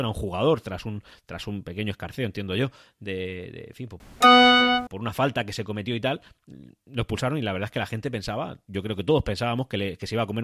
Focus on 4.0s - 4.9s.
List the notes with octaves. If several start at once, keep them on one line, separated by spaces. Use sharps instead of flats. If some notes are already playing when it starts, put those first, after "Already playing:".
B3 F#5 D#6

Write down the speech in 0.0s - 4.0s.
a un jugador tras un, tras un pequeño escarceo, entiendo yo, de, de fin, pues